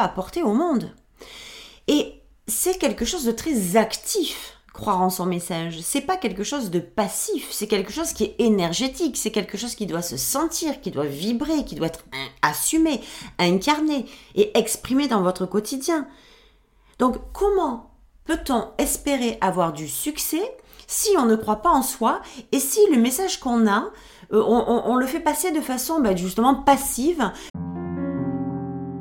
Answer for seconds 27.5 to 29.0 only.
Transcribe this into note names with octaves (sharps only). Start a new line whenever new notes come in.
F2
F4
F2
C#4
C3
C3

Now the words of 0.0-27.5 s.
apporter au monde. Et c'est quelque chose de très actif croire en son message. C'est pas quelque chose de passif, c'est quelque chose qui est énergétique, c'est quelque chose qui doit se sentir, qui doit vibrer, qui doit être assumé, incarné et exprimé dans votre quotidien. Donc comment peut-on espérer avoir du succès si on ne croit pas en soi et si le message qu'on a, euh, on, le fait passer de façon bah, justement passive,